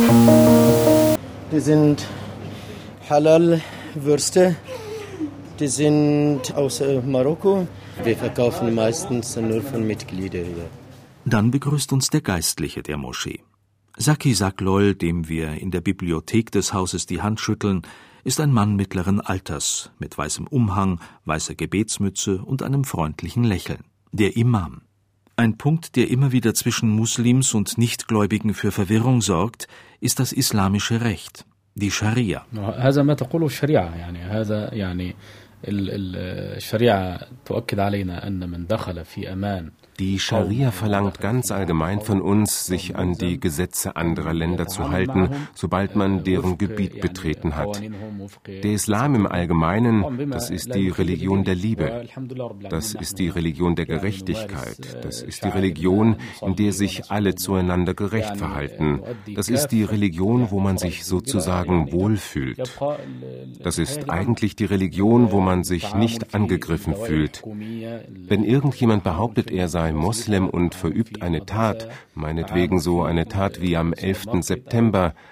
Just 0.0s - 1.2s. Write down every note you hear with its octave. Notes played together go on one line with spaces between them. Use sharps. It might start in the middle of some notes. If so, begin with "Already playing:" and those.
Already playing: A#3
A#2
D#4
A#3
A#2
D#4